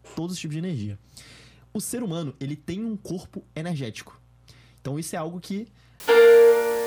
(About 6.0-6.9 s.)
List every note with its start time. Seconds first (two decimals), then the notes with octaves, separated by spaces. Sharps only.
6.08 A#3 D4 F4 A#4